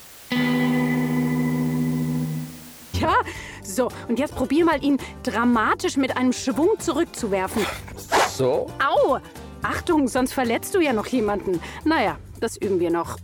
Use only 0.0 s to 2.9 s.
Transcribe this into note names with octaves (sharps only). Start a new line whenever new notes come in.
D#2 B3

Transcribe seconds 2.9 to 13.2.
Ja, so. Und jetzt probier mal, ihn dramatisch mit einem Schwung zurückzuwerfen. So? Au! Achtung, sonst verletzt du ja noch jemanden. Naja, das üben wir noch.